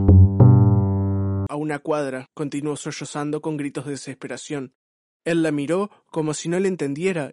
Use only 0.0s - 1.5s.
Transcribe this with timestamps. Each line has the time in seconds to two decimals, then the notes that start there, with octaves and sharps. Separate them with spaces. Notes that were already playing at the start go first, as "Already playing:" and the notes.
Already playing: G2
0.08 F#2
0.40 G2 B2
0.60 A#2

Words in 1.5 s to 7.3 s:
a una cuadra, continuó sollozando con gritos de desesperación. Él la miró como si no le entendiera